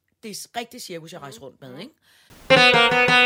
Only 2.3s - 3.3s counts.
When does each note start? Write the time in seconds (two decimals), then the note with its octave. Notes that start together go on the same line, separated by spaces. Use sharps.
2.50 C4
2.56 B3
2.74 A#3
2.91 B3
3.08 B3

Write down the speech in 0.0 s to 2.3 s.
det er rigtigt cirkus, jeg rejser rundt med, ikke?